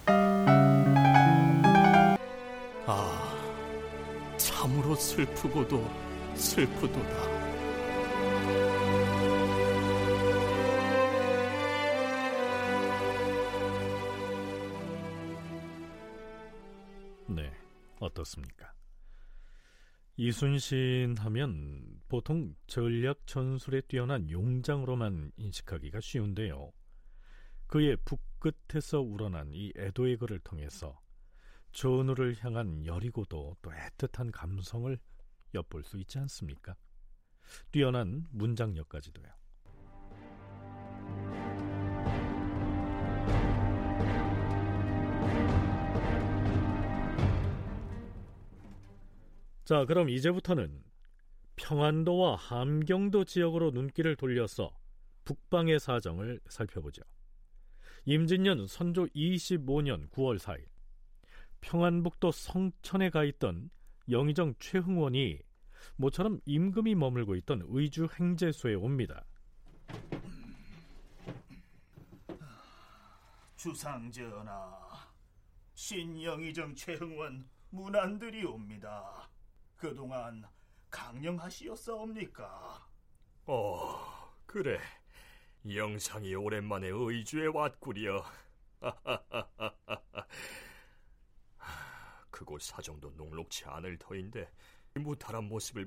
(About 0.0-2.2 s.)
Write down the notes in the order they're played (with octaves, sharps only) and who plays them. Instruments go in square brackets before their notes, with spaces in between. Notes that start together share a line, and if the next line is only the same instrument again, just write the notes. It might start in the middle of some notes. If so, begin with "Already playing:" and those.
[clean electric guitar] G3 [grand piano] D#5 F5
[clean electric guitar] C#3 [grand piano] E5 F#5
[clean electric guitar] C#3
[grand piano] G#5
G5
F#5 G#5
[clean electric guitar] E3
[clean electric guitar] G3 [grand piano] G#5
[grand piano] G5
F#5
F5 G5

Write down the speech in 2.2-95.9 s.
아 참으로 슬프고도 슬프도다. 네, 어떻습니까? 이순신 하면 보통 전략 전술에 뛰어난 용장으로만 인식하기가 쉬운데요. 그의 북끝에서 우러난 이 애도의 글을 통해서 전우를 향한 여리고도 또 애틋한 감성을 엿볼 수 있지 않습니까? 뛰어난 문장력까지도요. 자, 그럼 이제부터는 평안도와 함경도 지역으로 눈길을 돌려서 북방의 사정을 살펴보죠. 임진년 선조 25년 9월 4일 평안북도 성천에 가 있던 영의정 최흥원이 모처럼 임금이 머물고 있던 의주 행제소에 옵니다. 주상전하, 신영의정 최흥원 문안들이 옵니다. 그동안 강령하시었사옵니까? 어, 그래. 영상이 오랜만에 의주에 왔구려. 그곳 사정도 녹록치 않을 터인데 무탈한 모습을